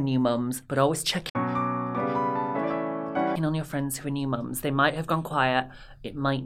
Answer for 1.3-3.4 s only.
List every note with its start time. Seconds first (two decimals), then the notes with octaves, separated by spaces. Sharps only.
1.35 B2 F#3 C#4 C#6
1.55 D6
1.95 C#3 G3 B3 D6
2.15 B5
2.35 A5
2.55 E3 A3 C#4 E5
2.63 D5
2.70 E5
3.15 E3 G3 C#4 F#5